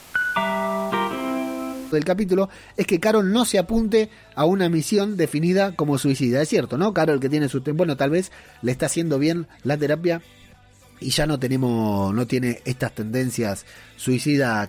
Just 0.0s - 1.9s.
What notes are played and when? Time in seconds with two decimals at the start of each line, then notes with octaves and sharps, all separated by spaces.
0.15 F#6
0.36 G3 E5 A#5 D6
0.92 F4 G4 A#4
1.11 C4 E4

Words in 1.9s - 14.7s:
del capítulo es que Carol no se apunte a una misión definida como suicida. Es cierto, ¿no? Carol que tiene su... te- Bueno, tal vez le está haciendo bien la terapia y ya no tenemos, no tiene estas tendencias suicida